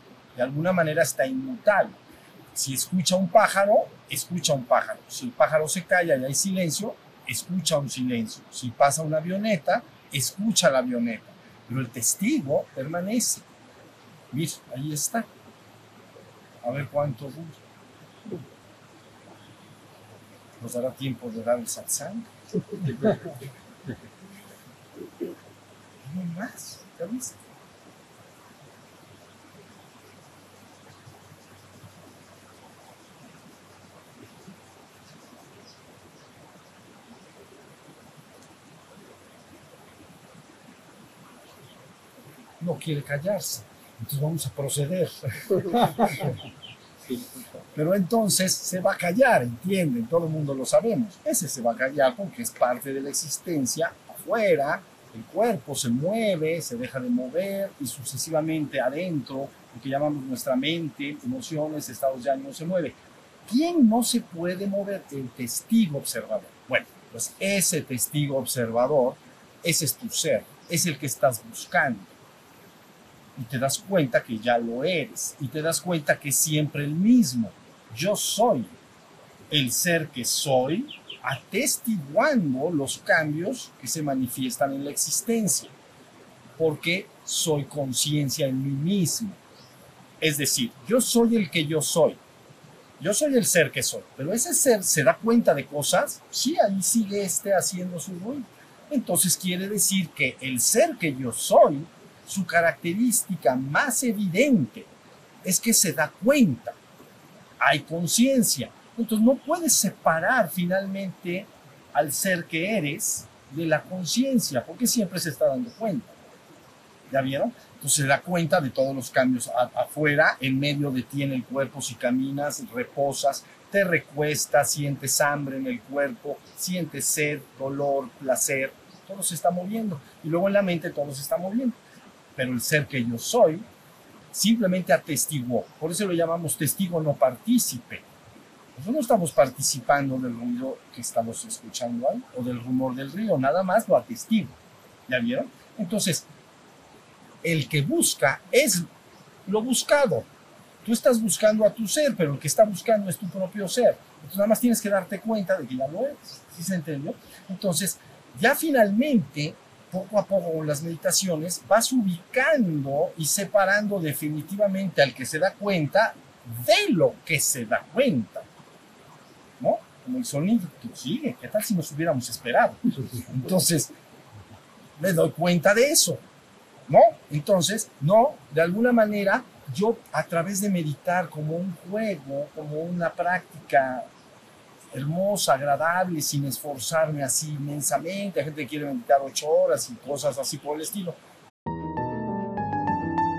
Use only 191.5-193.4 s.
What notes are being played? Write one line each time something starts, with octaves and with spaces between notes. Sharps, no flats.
E2 A#5
D#3
B2 A5
A3
G3
G3
G#1 G#5
G2 G#5
F2 A5
E3
A5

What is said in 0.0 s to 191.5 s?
De alguna manera está inmutable. Si escucha un pájaro, escucha un pájaro. Si el pájaro se calla y hay silencio, escucha un silencio. Si pasa una avioneta, escucha la avioneta. Pero el testigo permanece. Mira, ahí está. A ver cuánto dura. ¿Nos dará tiempo de dar el satsang? No más, ¿ya viste? No quiere callarse. Entonces vamos a proceder. Pero entonces se va a callar, ¿entienden? Todo el mundo lo sabemos. Ese se va a callar porque es parte de la existencia afuera. El cuerpo se mueve, se deja de mover y sucesivamente adentro, lo que llamamos nuestra mente, emociones, estados de ánimo se mueve. ¿Quién no se puede mover? El testigo observador. Bueno, pues ese testigo observador, ese es tu ser, es el que estás buscando y te das cuenta que ya lo eres y te das cuenta que siempre el mismo. Yo soy el ser que soy, atestiguando los cambios que se manifiestan en la existencia, porque soy conciencia en mí mismo. Es decir, yo soy el que yo soy. Yo soy el ser que soy, pero ese ser se da cuenta de cosas, sí, ahí sigue este haciendo su ruido. Entonces quiere decir que el ser que yo soy su característica más evidente es que se da cuenta, hay conciencia. Entonces no puedes separar finalmente al ser que eres de la conciencia, porque siempre se está dando cuenta. ¿Ya vieron? Entonces se da cuenta de todos los cambios afuera, en medio de ti en el cuerpo, si caminas, reposas, te recuestas, sientes hambre en el cuerpo, sientes sed, dolor, placer, todo se está moviendo. Y luego en la mente todo se está moviendo pero el ser que yo soy simplemente atestiguó. Por eso lo llamamos testigo no partícipe. Nosotros no estamos participando del ruido que estamos escuchando ahí o del rumor del río, nada más lo atestigo. ¿Ya vieron? Entonces, el que busca es lo buscado. Tú estás buscando a tu ser, pero el que está buscando es tu propio ser. Entonces, nada más tienes que darte cuenta de que ya lo eres. ¿Sí se entendió? Entonces, ya finalmente poco a poco con las meditaciones vas ubicando y separando definitivamente al que se da cuenta de lo que se da cuenta. ¿No? Como el sonido que sigue, ¿qué tal si nos hubiéramos esperado? Entonces, me doy cuenta de eso. ¿No? Entonces, no, de alguna manera, yo a través de meditar como un juego, como una práctica hermosa, agradable, sin esforzarme así inmensamente. Hay gente que quiere meditar ocho horas y cosas así por el estilo.